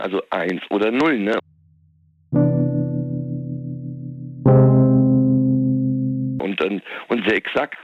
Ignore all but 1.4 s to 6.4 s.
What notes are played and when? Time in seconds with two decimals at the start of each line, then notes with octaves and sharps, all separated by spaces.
2.32 C3 E3 B3 D4
4.46 C3 G#3 C4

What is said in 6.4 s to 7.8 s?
und, und, und sehr exakt.